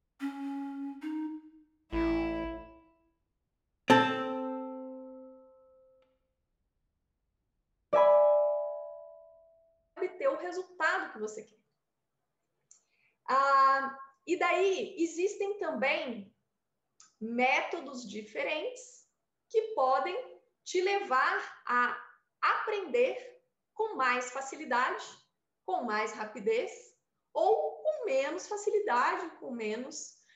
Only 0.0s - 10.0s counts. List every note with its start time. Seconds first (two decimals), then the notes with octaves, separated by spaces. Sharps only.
0.21 C#4
1.02 D#4
1.93 A1 E4
3.90 C4 A4
7.93 D5 E5 G#5 B5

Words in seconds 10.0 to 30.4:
obter o resultado que você quer. Ah, e daí existem também métodos diferentes que podem te levar a aprender com mais facilidade, com mais rapidez, ou com menos facilidade, com menos